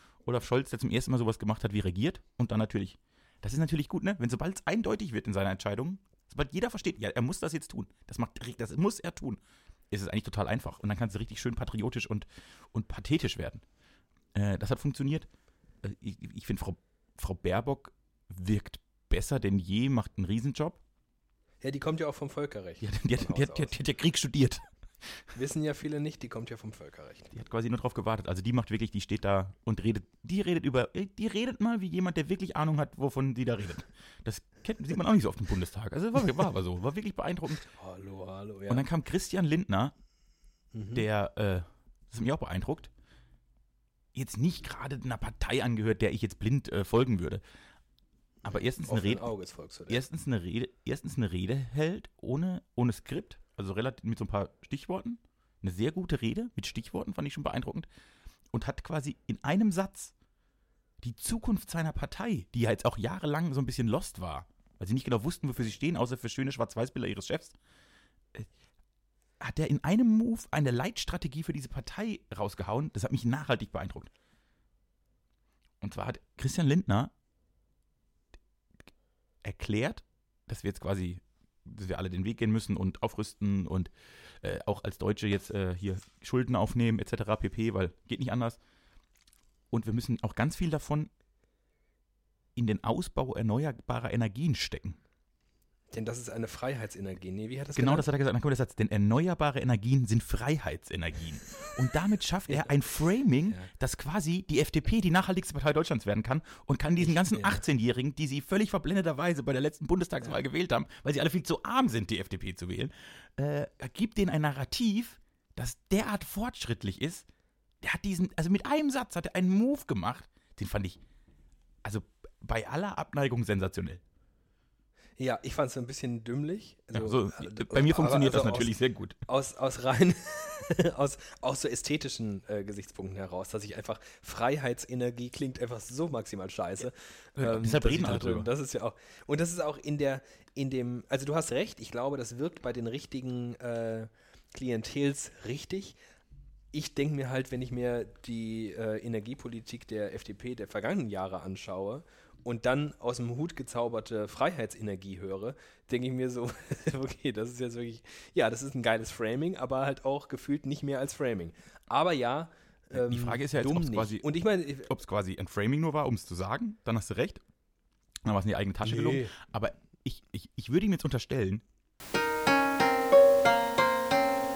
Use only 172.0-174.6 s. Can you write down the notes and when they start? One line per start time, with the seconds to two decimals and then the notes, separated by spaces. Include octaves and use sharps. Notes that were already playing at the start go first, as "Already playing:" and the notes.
172.14 D#4 A#4
172.47 C#4 G#5
172.80 C4 A#4
173.12 C#5
173.45 A#3 F5
173.78 A#3 C5
174.11 C4 C#4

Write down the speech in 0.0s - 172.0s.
Olaf Scholz, der zum ersten Mal sowas gemacht hat wie regiert und dann natürlich, das ist natürlich gut, ne? Wenn sobald es eindeutig wird in seiner Entscheidung, sobald jeder versteht, ja, er muss das jetzt tun, das, macht, das muss er tun, ist es eigentlich total einfach. Und dann kannst du richtig schön patriotisch und, und pathetisch werden. Äh, das hat funktioniert. Äh, ich, ich finde, Frau, Frau Baerbock wirkt besser denn je, macht einen Riesenjob. Ja, die kommt ja auch vom Völkerrecht. Ja, die, die, die, die, hat ja Krieg studiert. Wissen ja viele nicht, die kommt ja vom Völkerrecht. Die hat quasi nur drauf gewartet. Also die macht wirklich, die steht da und redet, die redet über, die redet mal wie jemand, der wirklich Ahnung hat, wovon die da redet. Das kennt, sieht man auch nicht so oft im Bundestag. Also war, war aber so, war wirklich beeindruckend. Hallo, hallo, ja. Und dann kam Christian Lindner, mhm. der, äh, das hat mich auch beeindruckt, jetzt nicht gerade einer Partei angehört, der ich jetzt blind äh, folgen würde. Aber erstens eine Rede, erstens eine Rede, erstens eine Rede hält ohne, ohne Skript, also relativ mit so ein paar Stichworten. Eine sehr gute Rede mit Stichworten fand ich schon beeindruckend und hat quasi in einem Satz die Zukunft seiner Partei, die ja jetzt auch jahrelang so ein bisschen lost war, weil sie nicht genau wussten, wofür sie stehen, außer für schöne Schwarz-Weiß-Bilder ihres Chefs, äh, hat er in einem Move eine Leitstrategie für diese Partei rausgehauen. Das hat mich nachhaltig beeindruckt. Und zwar hat Christian Lindner erklärt, dass wir jetzt quasi, dass wir alle den Weg gehen müssen und aufrüsten und äh, auch als Deutsche jetzt äh, hier Schulden aufnehmen etc. pp, weil geht nicht anders. Und wir müssen auch ganz viel davon in den Ausbau erneuerbarer Energien stecken. Denn das ist eine Freiheitsenergie. Nee, wie hat das Genau, das hat er gesagt. Dann kommt der Satz, denn erneuerbare Energien sind Freiheitsenergien. Und damit schafft er ein Framing, ja. dass quasi die FDP die nachhaltigste Partei Deutschlands werden kann und kann diesen ganzen ja. 18-Jährigen, die sie völlig verblendeterweise bei der letzten Bundestagswahl ja. gewählt haben, weil sie alle viel zu arm sind, die FDP zu wählen, äh, gibt denen ein Narrativ, das derart fortschrittlich ist. Der hat diesen, also mit einem Satz hat er einen Move gemacht, den fand ich, also bei aller Abneigung sensationell. Ja, ich fand es ein bisschen dümmlich. Also, ja, so, bei mir funktioniert also das natürlich aus, sehr gut. Aus, aus rein, aus, aus so ästhetischen äh, Gesichtspunkten heraus, dass ich einfach Freiheitsenergie klingt einfach so maximal scheiße. Ja, ähm, deshalb reden alle drüber. Das ist ja auch, und das ist auch in der, in dem, also du hast recht, ich glaube, das wirkt bei den richtigen äh, Klientels richtig, ich denke mir halt, wenn ich mir die äh, Energiepolitik der FDP der vergangenen Jahre anschaue und dann aus dem Hut gezauberte Freiheitsenergie höre, denke ich mir so, okay, das ist jetzt wirklich, ja, das ist ein geiles Framing, aber halt auch gefühlt nicht mehr als Framing. Aber ja, ähm, die Frage ist ja jetzt, ob es quasi, und ich meine, ob es quasi ein Framing nur war, um es zu sagen, dann hast du recht. Dann war es in die eigene Tasche nee. gelungen. Aber ich, ich, ich würde ihm jetzt unterstellen,